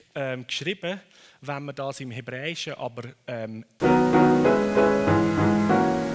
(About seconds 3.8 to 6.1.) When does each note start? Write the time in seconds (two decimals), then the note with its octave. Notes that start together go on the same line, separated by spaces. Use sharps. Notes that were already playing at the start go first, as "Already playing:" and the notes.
3.81 D#3 F#3 B3 F#4 A#4
4.13 D#3 F#3 B3 F#4 A#4
4.44 G#3 C#4 G#4 B4 E5
4.75 G#3 C#4 G#4 B4 E5
5.07 G#2 E3 G#3
5.37 G#2 E3 G#3
5.69 E3 A#3 C#4 F#4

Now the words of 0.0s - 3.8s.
ähm, geschrieben, wenn man das im Hebräischen aber ähm,